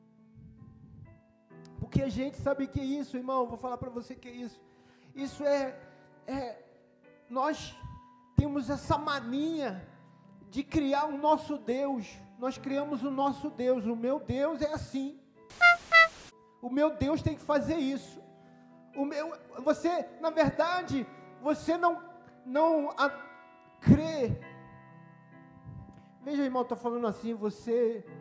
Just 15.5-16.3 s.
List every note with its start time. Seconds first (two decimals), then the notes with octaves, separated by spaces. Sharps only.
15.62 F5
15.93 E5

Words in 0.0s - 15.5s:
Porque a gente sabe que é isso, irmão. Vou falar para você que é isso. Isso é, é, nós temos essa mania de criar o nosso Deus. Nós criamos o nosso Deus. O meu Deus é assim.